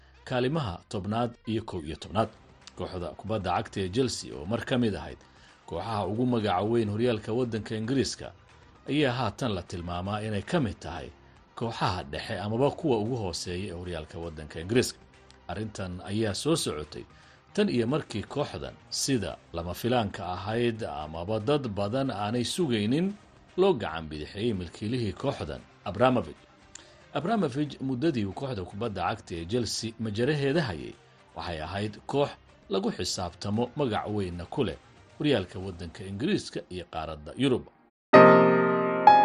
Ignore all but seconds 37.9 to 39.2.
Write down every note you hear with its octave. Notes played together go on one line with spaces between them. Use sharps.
C3 F3 A#3 D#5
G#5